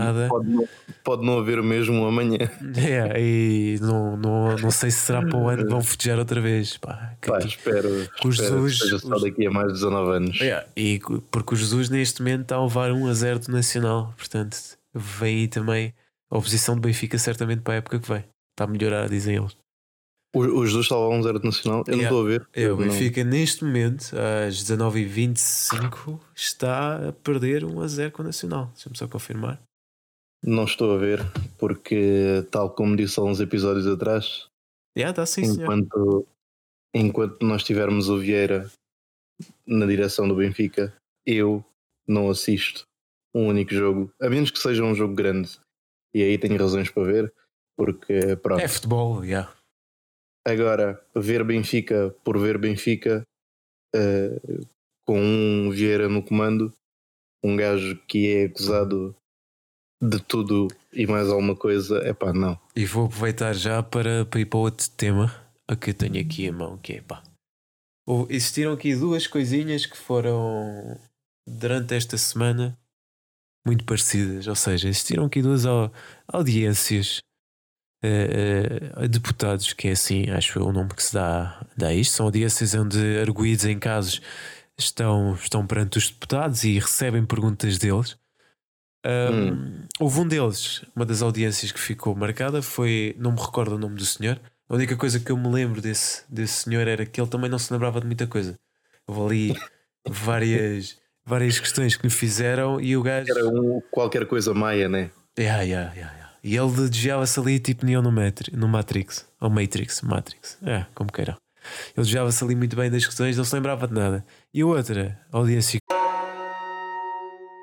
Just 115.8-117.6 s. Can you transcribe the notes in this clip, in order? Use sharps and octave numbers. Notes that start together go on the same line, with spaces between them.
F#3 F#4 A#5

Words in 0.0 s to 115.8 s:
nada. pode, não, pode não haver mesmo um amanhã. É, e não, não, não sei se será para o ano que vão festejar outra vez. Pá, que Pá, espero, o espero Jesus- que seja só daqui a mais de 19 anos. É, e porque o Jesus neste momento está a levar 1 a 0 do Nacional, portanto vem aí também a oposição do Benfica certamente para a época que vem. Está a melhorar, dizem eles. O, o Jesus estava a um zero de nacional, eu não Yeah. estou a ver. É, o Não- Benfica neste momento, às 19h25, está a perder 1 a 0 com o Nacional. Deixa-me só confirmar. Não estou a ver, porque tal como disse há uns episódios atrás, Já está sim, senhor. enquanto, enquanto nós tivermos o Vieira na direção do Benfica, eu não assisto um único jogo, a menos que seja um jogo grande. E aí tenho razões para ver, porque pronto. É futebol, já. Agora, ver Benfica por ver Benfica, eh, com um Vieira no comando, um gajo que é acusado de tudo e mais alguma coisa, é pá, não. E vou aproveitar já para, para ir para outro tema que eu tenho aqui a mão, que é pá. Existiram aqui duas coisinhas que foram durante esta semana muito parecidas. Ou seja, existiram aqui duas au- audiências a deputados, que é assim, acho eu o nome que se dá, dá a isto. São audiências onde arguídos em casos estão, estão perante os deputados e recebem perguntas deles. Um, Houve um deles, uma das audiências que ficou marcada foi, não me recordo o nome do senhor. A única coisa que eu me lembro desse, desse senhor era que ele também não se lembrava de muita coisa. Houve ali várias, várias questões que lhe fizeram e o gajo. Era um, qualquer coisa maia, né? Yeah, yeah, yeah, yeah. E ele desviava-se ali tipo Neo no, Matri- no Matrix. Ou Matrix, Matrix. É, como queiram. Ele desviava-se ali muito bem das questões, não se lembrava de nada. E outra audiência